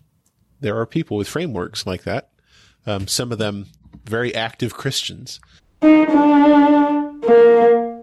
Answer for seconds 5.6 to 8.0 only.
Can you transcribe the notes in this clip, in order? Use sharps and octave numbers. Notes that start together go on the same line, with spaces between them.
D#4
D4
A#3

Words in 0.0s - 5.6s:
there are people with frameworks like that. Um, some of them very active Christians,